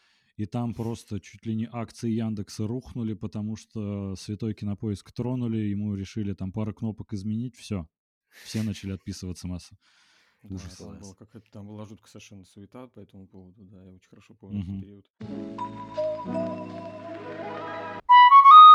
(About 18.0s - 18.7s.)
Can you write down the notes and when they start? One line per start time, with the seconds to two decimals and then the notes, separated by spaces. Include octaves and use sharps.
18.09 B5
18.30 C#6
18.44 C#6
18.51 D#6